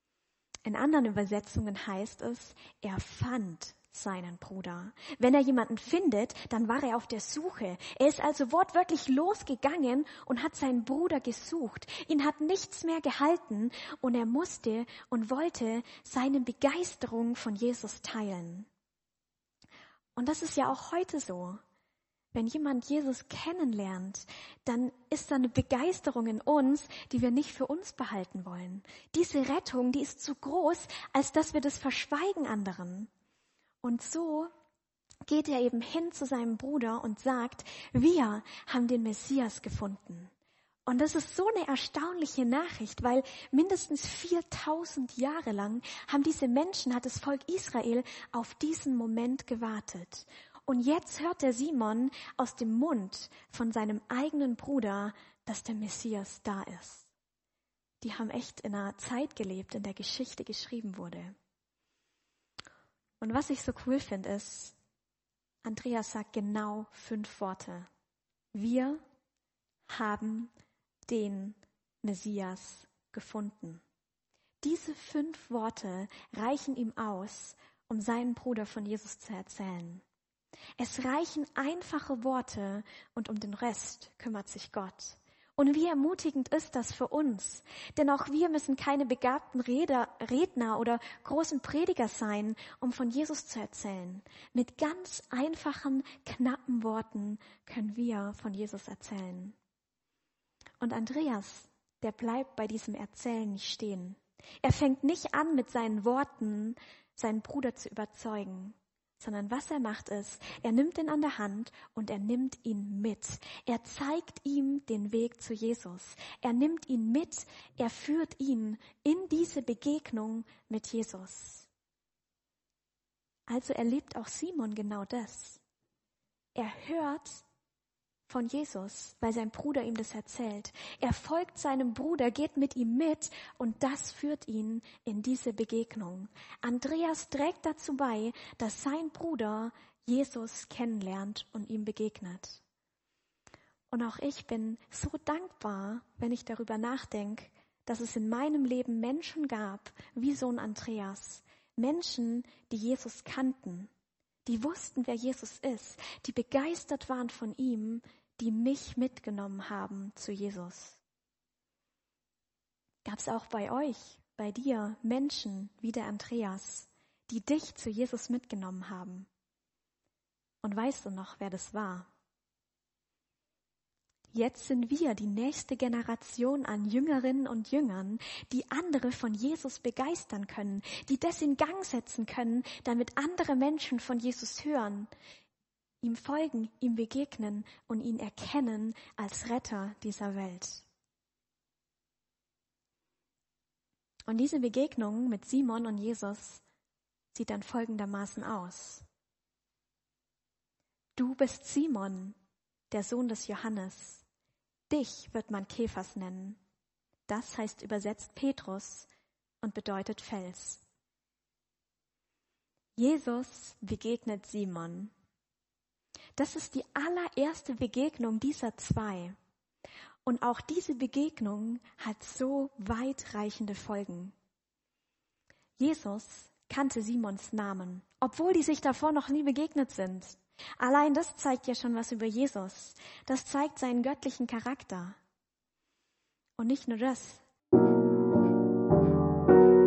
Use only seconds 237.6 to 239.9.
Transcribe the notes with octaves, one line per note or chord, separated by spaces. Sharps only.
B2 F#3 A#3 E4
A#2 F#3 A#3 D4 A#4
E2 D3 G3
F#3 B3 F#4 A#4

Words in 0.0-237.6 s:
In anderen Übersetzungen heißt es, er fand seinen Bruder. Wenn er jemanden findet, dann war er auf der Suche. Er ist also wortwörtlich losgegangen und hat seinen Bruder gesucht. Ihn hat nichts mehr gehalten und er musste und wollte seine Begeisterung von Jesus teilen. Und das ist ja auch heute so. Wenn jemand Jesus kennenlernt, dann ist da eine Begeisterung in uns, die wir nicht für uns behalten wollen. Diese Rettung, die ist zu groß, als dass wir das verschweigen anderen. Und so geht er eben hin zu seinem Bruder und sagt, wir haben den Messias gefunden. Und das ist so eine erstaunliche Nachricht, weil mindestens 4000 Jahre lang haben diese Menschen, hat das Volk Israel auf diesen Moment gewartet. Und jetzt hört der Simon aus dem Mund von seinem eigenen Bruder, dass der Messias da ist. Die haben echt in einer Zeit gelebt, in der Geschichte geschrieben wurde. Und was ich so cool finde, ist, Andreas sagt genau fünf Worte. Wir haben den Messias gefunden. Diese fünf Worte reichen ihm aus, um seinen Bruder von Jesus zu erzählen. Es reichen einfache Worte und um den Rest kümmert sich Gott. Und wie ermutigend ist das für uns? Denn auch wir müssen keine begabten Redner oder großen Prediger sein, um von Jesus zu erzählen. Mit ganz einfachen, knappen Worten können wir von Jesus erzählen. Und Andreas, der bleibt bei diesem Erzählen nicht stehen. Er fängt nicht an, mit seinen Worten seinen Bruder zu überzeugen, sondern was er macht ist, er nimmt ihn an der Hand und er nimmt ihn mit. Er zeigt ihm den Weg zu Jesus. Er nimmt ihn mit, er führt ihn in diese Begegnung mit Jesus. Also erlebt auch Simon genau das. Er hört von Jesus, weil sein Bruder ihm das erzählt. Er folgt seinem Bruder, geht mit ihm mit und das führt ihn in diese Begegnung. Andreas trägt dazu bei, dass sein Bruder Jesus kennenlernt und ihm begegnet. Und auch ich bin so dankbar, wenn ich darüber nachdenke, dass es in meinem Leben Menschen gab, wie so ein Andreas. Menschen, die Jesus kannten, die wussten, wer Jesus ist, die begeistert waren von ihm, die mich mitgenommen haben zu Jesus. Gab es auch bei euch, bei dir Menschen wie der Andreas, die dich zu Jesus mitgenommen haben? Und weißt du noch, wer das war? Jetzt sind wir die nächste Generation an Jüngerinnen und Jüngern, die andere von Jesus begeistern können, die das in Gang setzen können, damit andere Menschen von Jesus hören, ihm folgen, ihm begegnen und ihn erkennen als Retter dieser Welt. Und diese Begegnung mit Simon und Jesus sieht dann folgendermaßen aus. Du bist Simon, der Sohn des Johannes. Dich wird man Käfers nennen. Das heißt übersetzt Petrus und bedeutet Fels. Jesus begegnet Simon das ist die allererste Begegnung dieser zwei. Und auch diese Begegnung hat so weitreichende Folgen. Jesus kannte Simons Namen, obwohl die sich davor noch nie begegnet sind. Allein das zeigt ja schon was über Jesus. Das zeigt seinen göttlichen Charakter. Und nicht nur das,